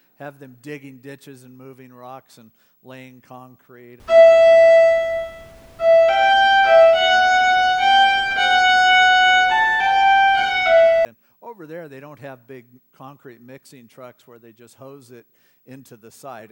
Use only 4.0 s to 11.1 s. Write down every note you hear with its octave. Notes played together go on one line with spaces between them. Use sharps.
E5
E5
G5
E5
F#5
G5
F#5
A5
G5
F#5
E5